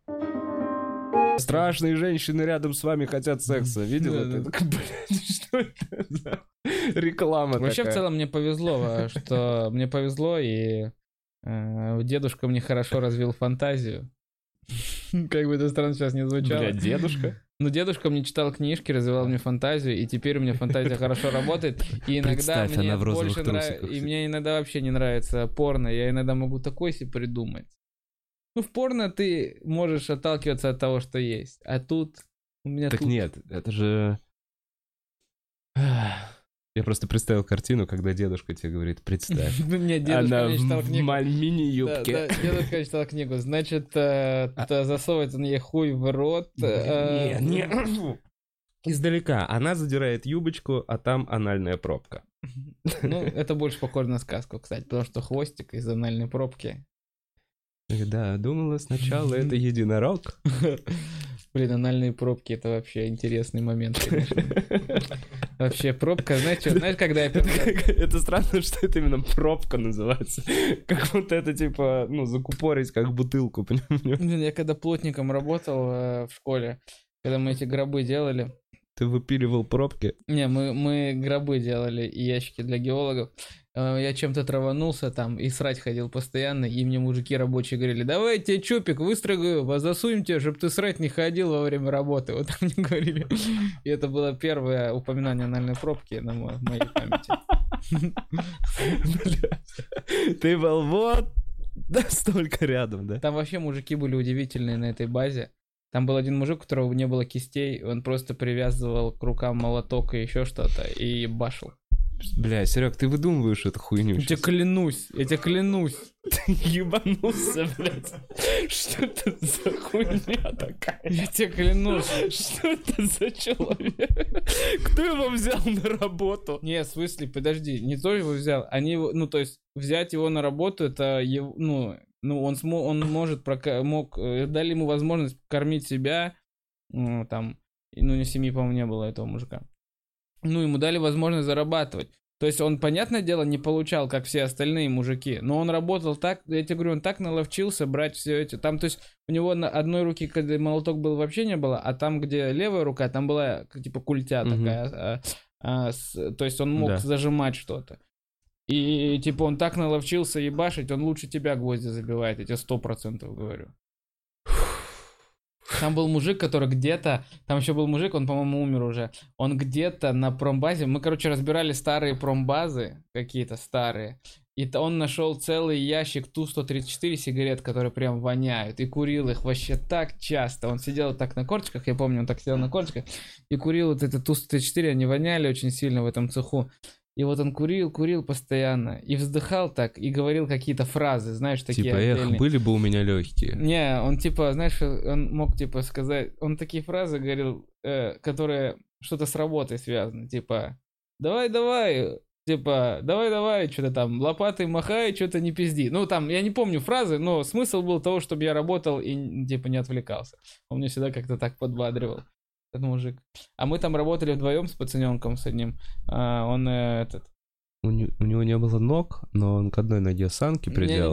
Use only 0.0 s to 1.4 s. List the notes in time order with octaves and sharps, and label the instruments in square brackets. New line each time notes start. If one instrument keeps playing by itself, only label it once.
[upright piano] D4
D#4
C4
D4
C4
[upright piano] A#3 [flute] G#5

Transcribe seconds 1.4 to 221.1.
Страшные женщины рядом с вами хотят секса. Видел Да, это? да. Так, блядь, что это за реклама Вообще, в целом, мне повезло, а, что мне повезло, и э, дедушка мне хорошо развил фантазию. Как бы это странно сейчас не звучало. Блядь, дедушка? Ну, дедушка мне читал книжки, развивал мне фантазию, и теперь у меня фантазия хорошо работает. И иногда мне больше нравится... И мне иногда вообще не нравится порно. Я иногда могу такой себе придумать. Ну, в порно ты можешь отталкиваться от того, что есть. А тут... У меня Так тут... нет, это же... Я просто представил картину, когда дедушка тебе говорит, представь. У меня дедушка Она читал в книгу. Да, мини-юбке. дедушка читал книгу. Значит, э, А- засовывает он ей хуй в рот. э, Не, не. Издалека. Она задирает юбочку, а там анальная пробка. Ну, это больше похоже на сказку, кстати, потому что хвостик из анальной пробки. Да, думала сначала это единорог. Блин, анальные пробки это вообще интересный момент, конечно. Вообще, пробка, знаешь, что, знаешь, когда я Это странно, что это именно пробка называется. Как будто это типа, ну, закупорить как бутылку, понимаешь? Блин, я когда плотником работал э, в школе, когда мы эти гробы делали, Ты выпиливал пробки. Не, мы, мы гробы делали и ящики для геологов. Э, Я чем-то траванулся там и срать ходил постоянно, и мне мужики рабочие говорили, давай тебе чупик выстрогаю, вас засунем тебе, чтобы ты срать не ходил во время работы. Вот так мне говорили. И это было первое упоминание анальной пробки на моей памяти. Ты был вот настолько рядом, да? Там вообще мужики были удивительные на этой базе. Там был один мужик, у которого не было кистей, он просто привязывал к рукам молоток и еще что-то, и башил. Бля, Серег, ты выдумываешь эту хуйню Я тебе щас. клянусь, я тебе клянусь. Ты ебанулся, блядь. Что это за хуйня такая? Я тебе клянусь. Что это за человек? Кто его взял на работу? Не, в смысле, подожди, не то его взял, они его, ну, то есть, взять его на работу, это, его, ну, ну, он, смо, он может, прока- мог, э, дали ему возможность кормить себя, ну, там, ну, не семьи, по-моему, не было этого мужика. Ну, ему дали возможность зарабатывать. То есть он, понятное дело, не получал, как все остальные мужики, но он работал так, я тебе говорю, он так наловчился брать все эти, там, то есть у него на одной руке, когда молоток был, вообще не было, а там, где левая рука, там была, типа, культя Мгм. такая, а, а, с- то есть он мог Да. зажимать что-то. И, типа, он так наловчился ебашить, он лучше тебя гвозди забивает, я тебе сто процентов говорю. Там был мужик, который где-то, там еще был мужик, он, по-моему, умер уже. Он где-то на промбазе, мы, короче, разбирали старые промбазы, какие-то старые. И он нашел целый ящик Ту-134 сигарет, которые прям воняют, и курил их вообще так часто. Он сидел так на корточках, я помню, он так сидел на корточках, и курил вот это Ту-134, они воняли очень сильно в этом цеху. И вот он курил, курил постоянно, и вздыхал так, и говорил какие-то фразы, знаешь, такие Типа, эх, отдельные. были бы у меня легкие. Не, он типа, знаешь, он мог типа сказать, он такие фразы говорил, э, которые что-то с работой связаны, типа, давай, давай, типа, давай, давай, что-то там, лопатой махай, что-то не пизди. Ну, там, я не помню фразы, но смысл был того, чтобы я работал и, типа, не отвлекался. Он мне всегда как-то так подбадривал, этот мужик. А мы там работали вдвоем с пацаненком с одним. А, он э, этот... У, не- у него не было ног, но он к одной ноге санки приделал.